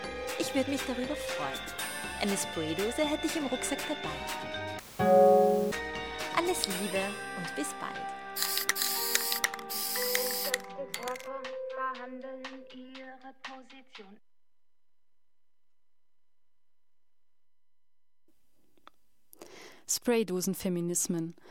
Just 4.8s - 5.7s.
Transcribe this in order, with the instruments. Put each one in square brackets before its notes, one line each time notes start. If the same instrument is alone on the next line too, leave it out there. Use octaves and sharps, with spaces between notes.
[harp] F#3 G#3